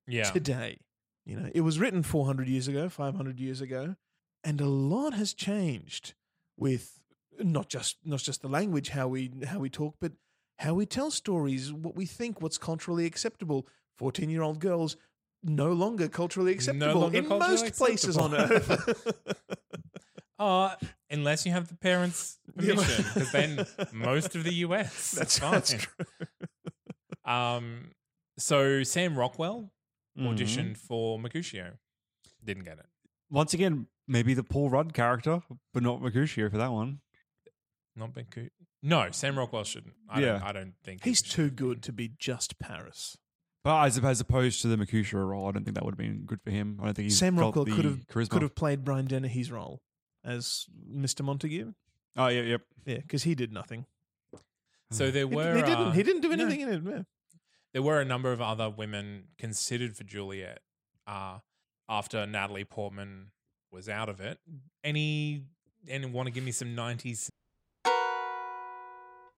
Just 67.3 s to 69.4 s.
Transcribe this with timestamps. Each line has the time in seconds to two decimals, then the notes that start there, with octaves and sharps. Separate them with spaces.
67.85 F#4 A#4 B4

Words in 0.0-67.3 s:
yeah, today. You know, it was written 400 years ago, 500 years ago, and a lot has changed with not just not just the language, how we how we talk, but how we tell stories, what we think, what's culturally acceptable. 14 year old girls no longer culturally acceptable longer in culturally most places on earth. uh, unless you have the parents' permission, because then most of the US that's, fine. that's true. Um, so Sam Rockwell Mhm. auditioned for Mercutio, didn't get it. Once again, maybe the Paul Rudd character, but not Mercutio for that one. Not Mercutio. No, Sam Rockwell shouldn't. I don't, Yeah. I don't think He's should. too good to be just Paris. But as, as opposed to the Mercutio role, I don't think that would have been good for him. I don't think he's Sam Rockwell could have charisma. could have played Brian Dennehy's role as Mr. Montague. Oh yeah, yep. Yeah, because he did nothing. So there were. he, didn't. uh, he didn't do no. anything in it. Yeah. there were a number of other women considered for Juliet uh, after Natalie Portman was out of it. Any and want to give me some '90s